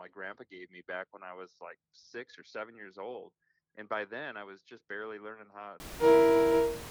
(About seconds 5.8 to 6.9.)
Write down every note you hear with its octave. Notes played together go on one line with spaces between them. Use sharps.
E4 A#4